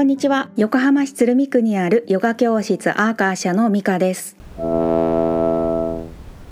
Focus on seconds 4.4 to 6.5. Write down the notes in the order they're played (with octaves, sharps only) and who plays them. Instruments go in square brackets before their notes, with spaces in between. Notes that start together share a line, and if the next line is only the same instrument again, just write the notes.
[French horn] E2 [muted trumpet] E5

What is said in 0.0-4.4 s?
こんにちは。横浜市鶴見区にあるヨガ教室アーカー社のミカです。